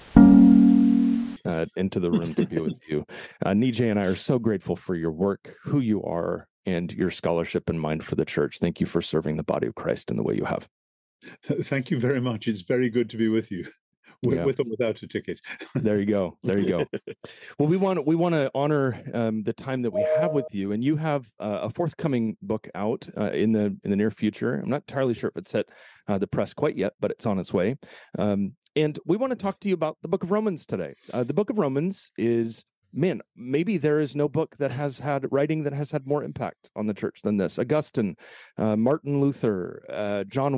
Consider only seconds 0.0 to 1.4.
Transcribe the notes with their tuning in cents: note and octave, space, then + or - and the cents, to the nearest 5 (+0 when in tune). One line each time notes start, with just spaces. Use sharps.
G3 +0 A#3 +10 C#4 +0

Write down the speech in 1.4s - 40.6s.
uh, into the room to be with you. Uh, Nijay and I are so grateful for your work, who you are, and your scholarship and mind for the church. Thank you for serving the body of Christ in the way you have. Thank you very much. It's very good to be with you with, yeah. with or without a ticket. there you go. There you go. well, we want we want to honor um, the time that we have with you, and you have uh, a forthcoming book out uh, in the in the near future. I'm not entirely sure if it's at uh, the press quite yet, but it's on its way. Um, and we want to talk to you about the Book of Romans today. Uh, the Book of Romans is man, maybe there is no book that has had writing that has had more impact on the church than this. Augustine, uh, Martin Luther, uh, John